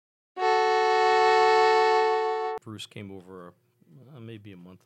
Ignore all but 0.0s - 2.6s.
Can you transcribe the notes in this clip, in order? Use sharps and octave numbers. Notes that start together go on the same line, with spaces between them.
F#4 A4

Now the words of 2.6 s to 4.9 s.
Bruce came over uh, maybe a month